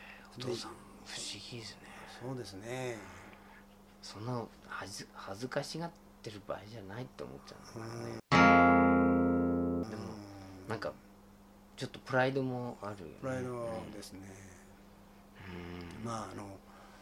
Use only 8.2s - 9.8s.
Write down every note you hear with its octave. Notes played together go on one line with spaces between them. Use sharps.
F2 G#3 A#4